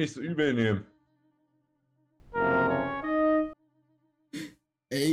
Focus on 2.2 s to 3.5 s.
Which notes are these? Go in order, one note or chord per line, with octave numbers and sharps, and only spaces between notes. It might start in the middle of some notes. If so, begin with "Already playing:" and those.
F#1 F2 C3 F3 A#3 A#4
C#4 C#5
D#4 D#5